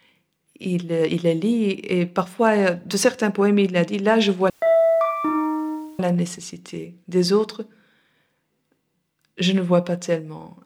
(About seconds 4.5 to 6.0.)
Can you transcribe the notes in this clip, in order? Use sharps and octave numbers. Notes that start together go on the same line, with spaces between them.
E5
D6
D#4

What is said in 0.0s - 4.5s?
Il, il les lit et parfois, de certains poèmes, il a dit là, je vois